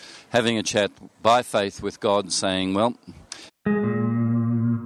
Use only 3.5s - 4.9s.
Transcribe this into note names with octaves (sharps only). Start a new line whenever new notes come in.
G#3
A#2